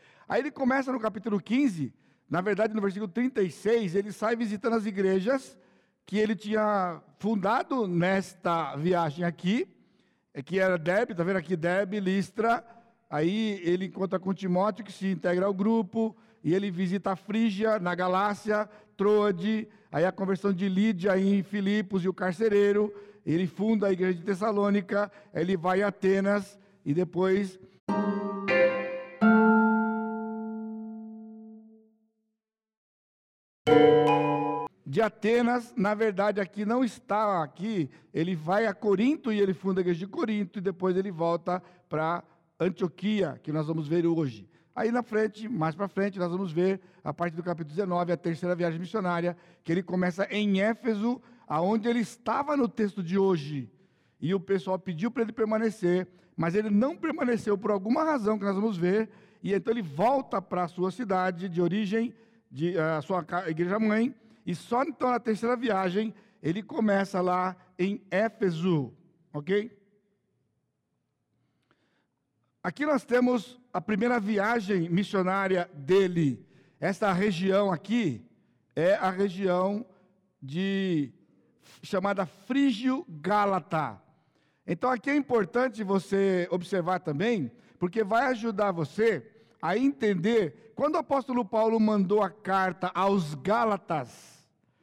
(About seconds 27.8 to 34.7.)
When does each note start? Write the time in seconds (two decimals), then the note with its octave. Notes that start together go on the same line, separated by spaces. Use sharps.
27.88 G3 G#3 G4 A#5
28.48 E4 F4 G4 C5
29.21 A3 F5
33.67 D3 D4 A#4 B4 F#5
34.07 G#5 B5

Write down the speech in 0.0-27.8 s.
Aí ele começa no capítulo 15, na verdade, no versículo 36, ele sai visitando as igrejas que ele tinha fundado nesta viagem aqui, que era Deb, está vendo aqui Deb, Listra. Aí ele encontra com Timóteo, que se integra ao grupo, e ele visita a Frígia, na Galácia, Troade, aí a conversão de Lídia em Filipos e o carcereiro. Ele funda a igreja de Tessalônica, ele vai a Atenas, e depois